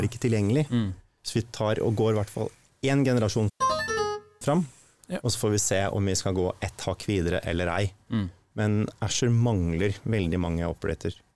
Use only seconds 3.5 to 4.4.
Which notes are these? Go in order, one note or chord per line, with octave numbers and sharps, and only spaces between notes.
C5
D#4
A5
A4
G#4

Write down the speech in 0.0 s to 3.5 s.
ikke tilgjengelig. Mm. Så vi tar og går i hvert fall én generasjon